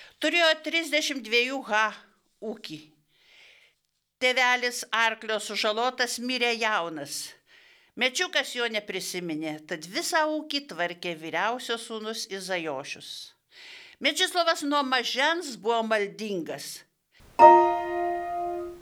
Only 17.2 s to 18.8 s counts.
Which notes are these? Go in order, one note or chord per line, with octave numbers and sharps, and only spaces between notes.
F4 D#5 A#5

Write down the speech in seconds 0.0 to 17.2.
Turėjo 32 ha ūkį. Tevelis arklio sužalotas mirė jaunas. Mečiukas jo neprisiminė, tad visą ūkį tvarkė vyriausios sūnus Izajošius. Mečislovas nuo mažens buvo maldingas